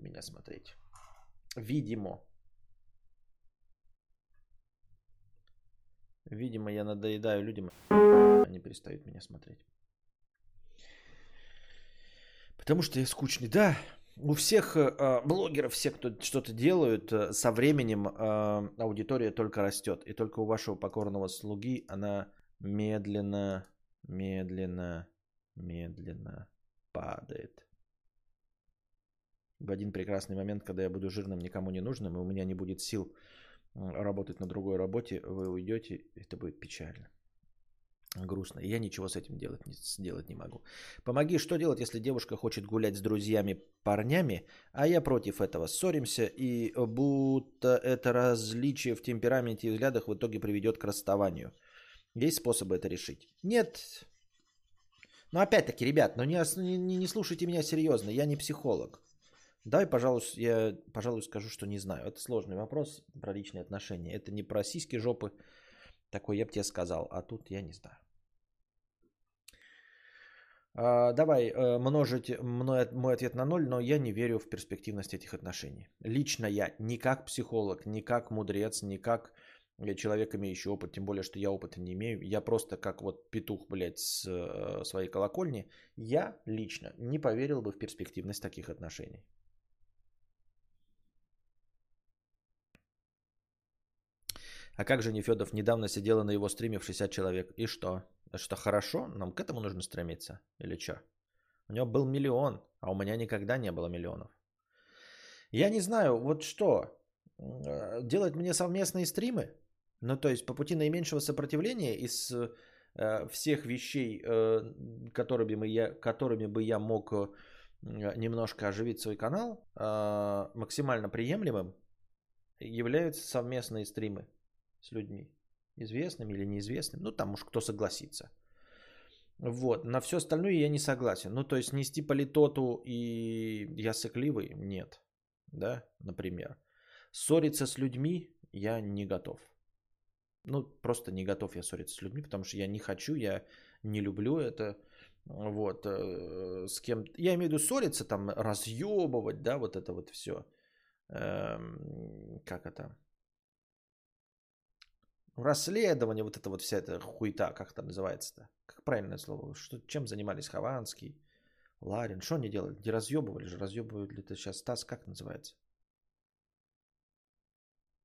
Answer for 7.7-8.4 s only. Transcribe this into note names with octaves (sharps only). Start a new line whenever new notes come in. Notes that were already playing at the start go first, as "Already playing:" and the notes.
G#3
B3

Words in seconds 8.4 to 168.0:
и они перестают меня смотреть. Потому что я скучный. Да, у всех э, блогеров, все, кто что-то делают, э, со временем э, аудитория только растет. И только у вашего покорного слуги она медленно, медленно, медленно падает. В один прекрасный момент, когда я буду жирным, никому не нужным, и у меня не будет сил работать на другой работе, вы уйдете, это будет печально. Грустно. Я ничего с этим делать не, сделать не могу. Помоги, что делать, если девушка хочет гулять с друзьями, парнями, а я против этого. Ссоримся, и будто это различие в темпераменте и взглядах в итоге приведет к расставанию. Есть способы это решить? Нет. Но опять-таки, ребят, ну не, не, не слушайте меня серьезно, я не психолог. Давай, пожалуй, я, пожалуй, скажу, что не знаю. Это сложный вопрос про личные отношения. Это не про сиськи, жопы. Такой я бы тебе сказал. А тут я не знаю. А, давай э, множить мой, мой ответ на ноль, но я не верю в перспективность этих отношений. Лично я не как психолог, не как мудрец, не как человек, имеющий опыт, тем более, что я опыта не имею. Я просто как вот петух, блядь, с э, своей колокольни. Я лично не поверил бы в перспективность таких отношений. А как же Нефедов недавно сидела на его стриме в 60 человек? И что? Что хорошо? Нам к этому нужно стремиться? Или что? У него был миллион, а у меня никогда не было миллионов. Я не знаю, вот что? Э, делать мне совместные стримы? Ну, то есть по пути наименьшего сопротивления из э, всех вещей, э, которыми, бы я, которыми бы я мог э, немножко оживить свой канал, э, максимально приемлемым являются совместные стримы с людьми. Известными или неизвестными. Ну, там уж кто согласится. Вот. На все остальное я не согласен. Ну, то есть нести политоту и я сыкливый? Нет. Да, например. Ссориться с людьми я не готов. Ну, просто не готов я ссориться с людьми, потому что я не хочу, я не люблю это. Вот, э, с кем... Я имею в виду ссориться, там, разъебывать, да, вот это вот все. Эм, как это? расследование, вот это вот вся эта хуйта, как это называется-то? Как правильное слово? Что, чем занимались Хованский, Ларин? Что они делали? Где разъебывали же? Разъебывают ли это сейчас Стас? Как называется?